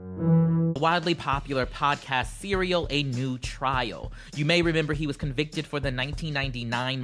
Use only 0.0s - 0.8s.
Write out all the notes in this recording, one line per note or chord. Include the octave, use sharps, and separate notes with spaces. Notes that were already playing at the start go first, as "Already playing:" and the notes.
Already playing: F#2
E3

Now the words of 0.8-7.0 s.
wildly popular podcast Serial, a new trial. You may remember he was convicted for the 1999